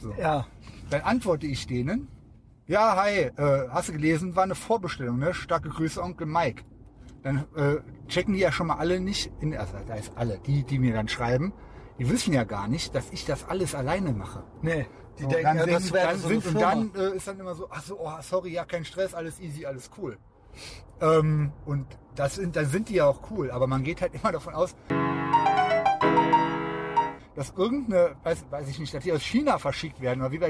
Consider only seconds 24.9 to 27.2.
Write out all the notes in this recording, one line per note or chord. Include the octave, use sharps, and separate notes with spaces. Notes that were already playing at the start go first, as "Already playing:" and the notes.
Already playing: F#2 C#3 E3
A#5
G5
F#5
E5
G5
C#2 C#3 E3 B5
A#5
A#5
A#5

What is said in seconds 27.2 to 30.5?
dass irgendeine, weiß, weiß ich nicht, dass die aus China verschickt werden oder wie bei